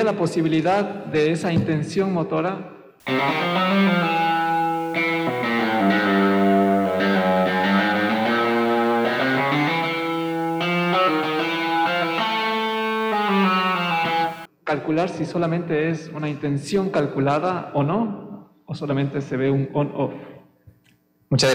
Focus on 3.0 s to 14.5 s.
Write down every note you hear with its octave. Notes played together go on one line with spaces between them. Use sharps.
C3
C#3
D#3
F3
F#3
G3
F3
E3
E3
B2
A#2
A2
G2
G#2
G2
F#2
G2
F#2
F#2
G2
G#2
G#2
A2
A#2
B2
C3
C#3
D3
E3
E3
F3
F#3
D#3
D#3
E3
F3
E3
A3
G#3
G3
F#3
F3
E3
E3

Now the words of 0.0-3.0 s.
la posibilidad de esa intención motora